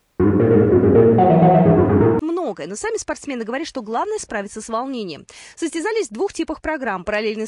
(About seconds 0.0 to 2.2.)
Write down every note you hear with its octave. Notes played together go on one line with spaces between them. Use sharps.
F#2
G#2
A#2
A#2
G#2
F#2
G#2
A#2
F#3
E3
F#3
E3
G#2
F#2
G#2
A#2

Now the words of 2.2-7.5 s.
многое, но сами спортсмены говорят, что главное– справиться с волнением. Состязались в двух типах программ– параллельный